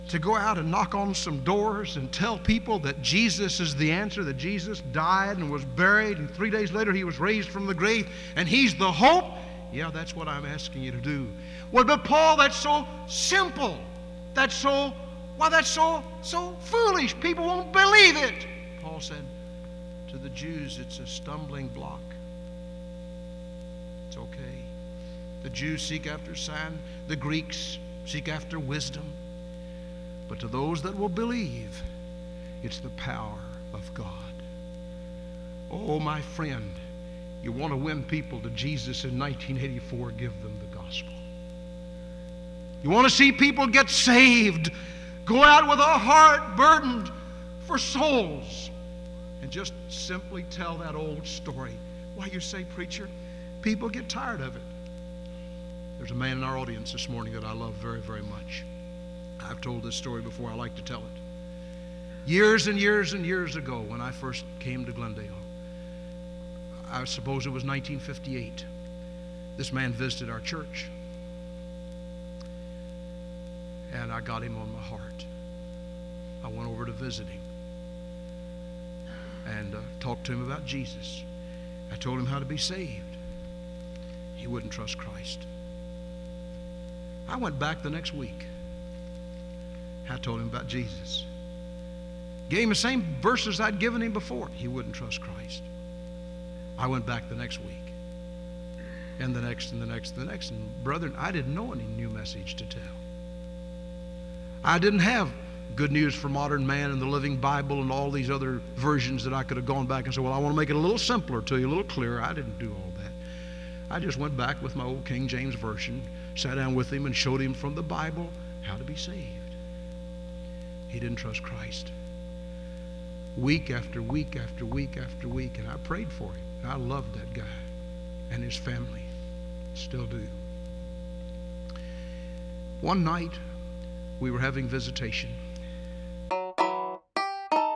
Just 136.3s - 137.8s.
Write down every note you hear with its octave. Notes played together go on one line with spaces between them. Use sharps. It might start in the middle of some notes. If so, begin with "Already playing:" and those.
F#3
E3 F#3 B5
G4
D#4 A4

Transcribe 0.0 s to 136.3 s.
to go out and knock on some doors and tell people that Jesus is the answer, that Jesus died and was buried, and three days later he was raised from the grave, and he's the hope? Yeah, that's what I'm asking you to do. Well, but Paul, that's so simple. That's so, why, that's so, so foolish. People won't believe it. Paul said, to the Jews, it's a stumbling block. It's okay. The Jews seek after sign, the Greeks seek after wisdom. But to those that will believe, it's the power of God. Oh, my friend, you want to win people to Jesus in 1984, give them the. You want to see people get saved, go out with a heart burdened for souls, and just simply tell that old story. Why, you say, preacher, people get tired of it. There's a man in our audience this morning that I love very, very much. I've told this story before, I like to tell it. Years and years and years ago, when I first came to Glendale, I suppose it was 1958, this man visited our church. And I got him on my heart. I went over to visit him and uh, talked to him about Jesus. I told him how to be saved. He wouldn't trust Christ. I went back the next week I told him about Jesus. Gave him the same verses I'd given him before. He wouldn't trust Christ. I went back the next week. And the next and the next and the next. And brethren, I didn't know any new message to tell. I didn't have good news for modern man and the living Bible and all these other versions that I could have gone back and said, Well, I want to make it a little simpler to you, a little clearer. I didn't do all that. I just went back with my old King James Version, sat down with him, and showed him from the Bible how to be saved. He didn't trust Christ. Week after week after week after week, and I prayed for him. I loved that guy and his family. Still do. One night, we were having visitation.